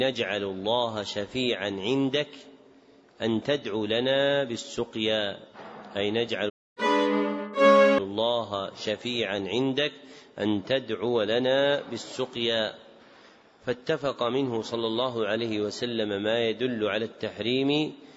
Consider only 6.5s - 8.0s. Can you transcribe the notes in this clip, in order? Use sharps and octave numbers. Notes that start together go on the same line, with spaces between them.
G#3 D4 B4
G#3 C#4 C#5